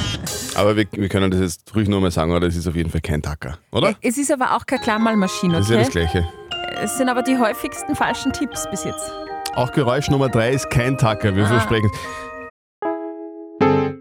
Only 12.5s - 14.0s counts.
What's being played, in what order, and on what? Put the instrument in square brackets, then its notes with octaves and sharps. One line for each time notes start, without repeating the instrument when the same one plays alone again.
[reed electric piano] E4 G#4
[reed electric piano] G2 D3 [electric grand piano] C4 G#4 A4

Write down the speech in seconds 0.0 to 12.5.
Aber wir, wir können das jetzt ruhig nur mal sagen, oder? Es ist auf jeden Fall kein Tacker, oder? Es ist aber auch keine Klammermaschine, Das ist ja okay? das Gleiche. Es sind aber die häufigsten falschen Tipps bis jetzt. Auch Geräusch Nummer 3 ist kein Tacker, Ah. wir versprechen.